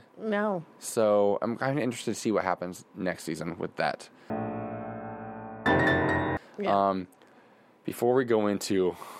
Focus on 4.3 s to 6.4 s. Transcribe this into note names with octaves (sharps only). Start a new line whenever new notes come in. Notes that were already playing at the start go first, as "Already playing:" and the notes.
Already playing: A#1 A2 A3
F#1 F2 C3 D#3 A6
A#6
A6
A#6